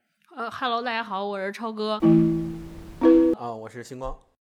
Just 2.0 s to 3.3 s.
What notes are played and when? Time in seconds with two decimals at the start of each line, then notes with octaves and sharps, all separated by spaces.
2.02 E3 A3 E4
3.01 C4 E4 B4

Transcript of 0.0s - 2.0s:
呃，Hello，大家好，我是超哥。